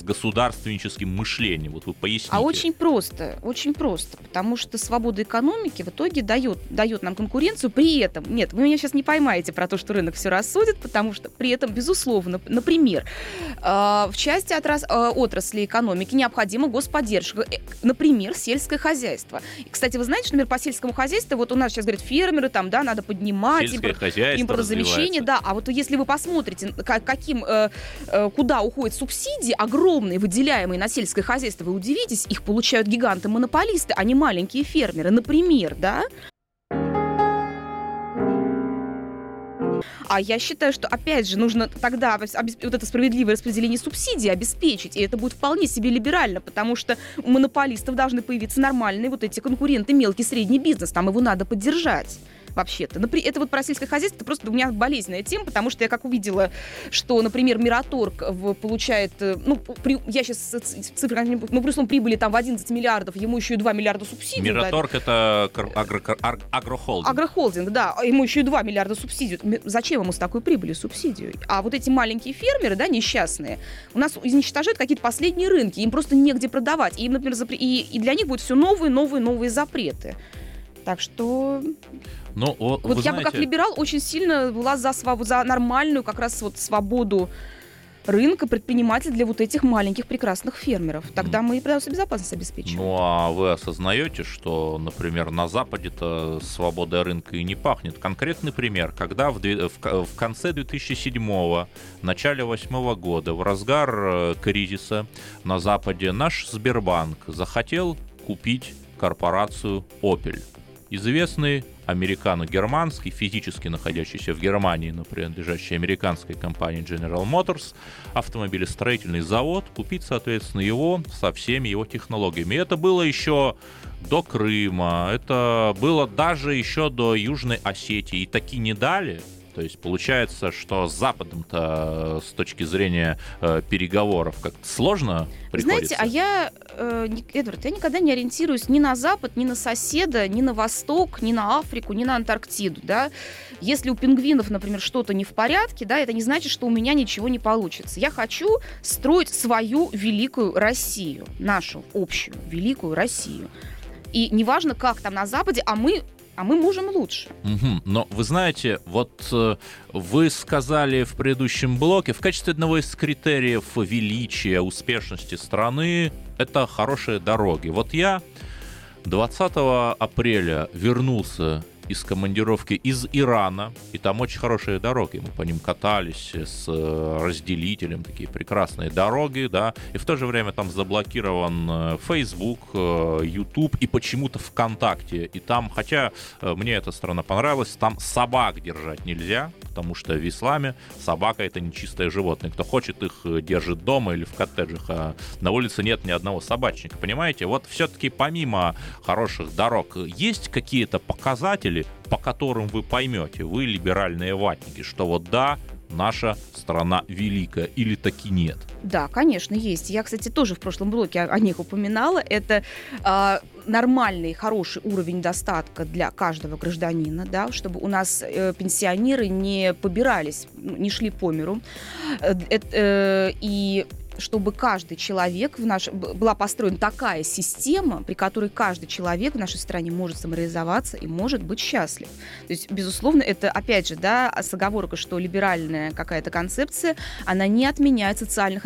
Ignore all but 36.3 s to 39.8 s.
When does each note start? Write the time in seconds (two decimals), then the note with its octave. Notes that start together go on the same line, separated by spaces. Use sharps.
36.71 D#2 D#3 G3 C#4
36.94 G#4
37.19 G#4
38.15 C#2 C3 G3 A#3
39.59 C#3 F3 A#3